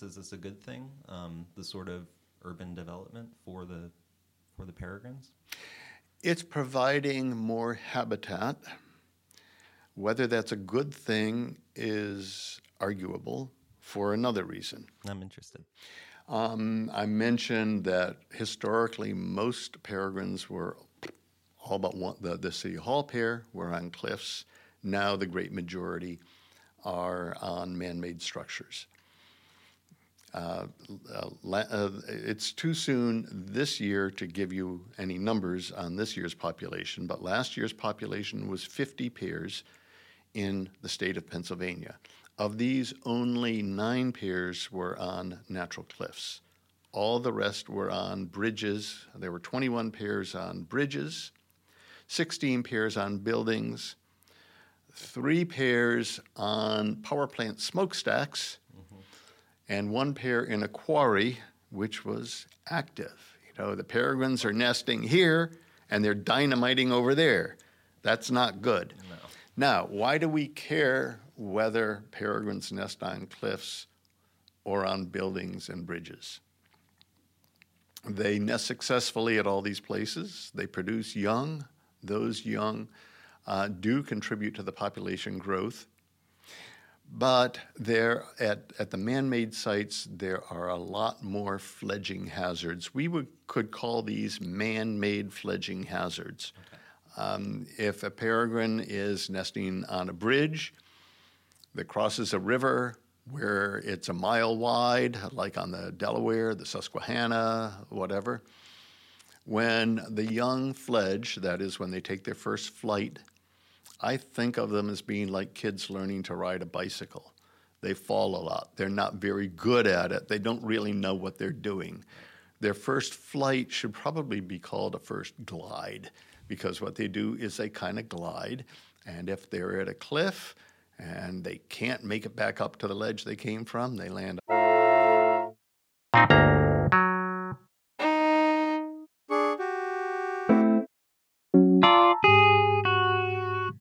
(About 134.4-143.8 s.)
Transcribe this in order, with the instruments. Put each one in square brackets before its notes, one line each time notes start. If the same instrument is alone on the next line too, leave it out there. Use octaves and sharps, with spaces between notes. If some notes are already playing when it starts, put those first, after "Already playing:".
[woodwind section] A2 A3 F4 E5 F5 A#5
[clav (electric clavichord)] A#2 C4 D#4
G1 D2 A#3 A#5
F#3
[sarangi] D#4
[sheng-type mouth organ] D4 G#4 C#6
F#4 G4
[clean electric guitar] A3 C4 E4
[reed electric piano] F#3 C#4 F#4
[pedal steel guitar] F4 D5 [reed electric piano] A5 A#5 E6
[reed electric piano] G#2 G4 [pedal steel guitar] G#4
[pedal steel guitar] F#4